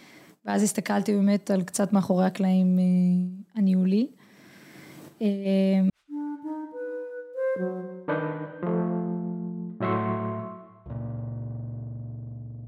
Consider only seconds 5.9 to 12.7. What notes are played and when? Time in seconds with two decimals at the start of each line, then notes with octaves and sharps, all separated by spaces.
6.10 D4
6.43 D#4
6.72 B4
7.35 C5
7.58 F#3
8.08 D#3 D4 B4 G6
8.63 F3 A3
9.80 A2 F#3 E5 C6 C#6
10.86 C#2 A#2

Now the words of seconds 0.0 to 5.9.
ואז הסתכלתי באמת על קצת מאחורי הקלעים הניהולי. אה,